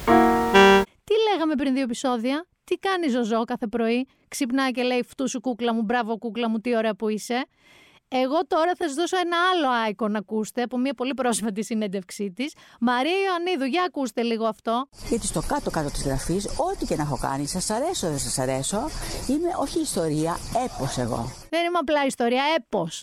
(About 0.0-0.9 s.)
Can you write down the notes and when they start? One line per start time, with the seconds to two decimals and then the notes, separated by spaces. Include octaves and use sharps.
0.08 A#3 E4 F#4
0.54 G3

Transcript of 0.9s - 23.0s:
Τι λέγαμε πριν δύο επεισόδια, τι κάνει Ζωζό κάθε πρωί, ξυπνάει και λέει φτού σου κούκλα μου, μπράβο κούκλα μου, τι ωραία που είσαι. Εγώ τώρα θα σας δώσω ένα άλλο icon να ακούσετε από μια πολύ πρόσφατη συνέντευξή της. Μαρία Ιωαννίδου, για ακούστε λίγο αυτό. Γιατί στο κάτω-κάτω της γραφής, ό,τι και να έχω κάνει, σας αρέσω, δεν σας αρέσω, είμαι όχι ιστορία, έπω εγώ. Δεν είμαι απλά ιστορία, έπω.